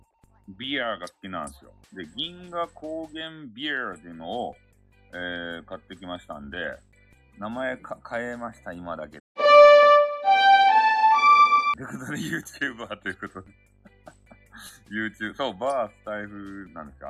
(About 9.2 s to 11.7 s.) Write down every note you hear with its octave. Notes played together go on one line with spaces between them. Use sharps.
D5
G5
A5
D6